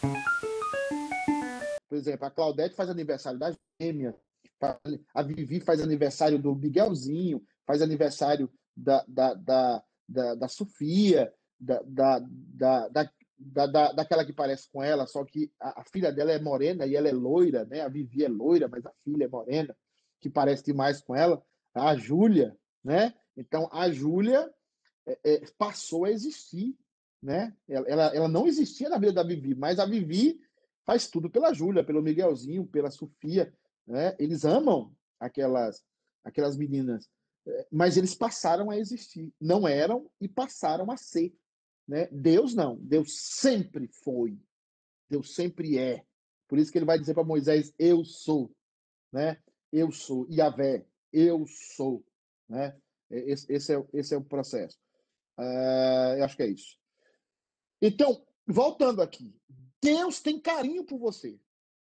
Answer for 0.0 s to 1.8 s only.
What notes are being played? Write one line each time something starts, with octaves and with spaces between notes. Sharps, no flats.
C#3
G#5
F6
A4
D#6
C#5
D4
F#5
D4
B3
D5